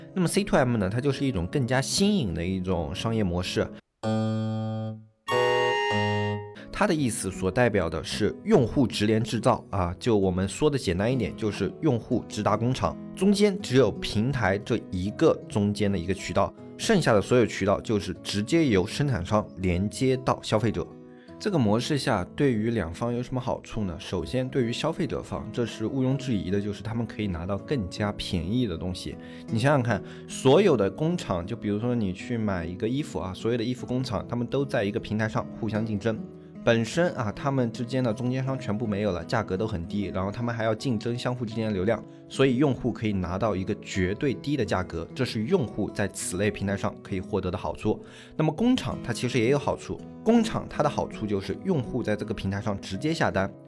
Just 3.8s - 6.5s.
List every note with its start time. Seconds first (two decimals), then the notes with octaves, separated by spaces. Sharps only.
4.04 A2
5.28 B2 G#4 A#5 C#6
5.91 G#2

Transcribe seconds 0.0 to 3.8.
那么 C to M 呢，它就是一种更加新颖的一种商业模式。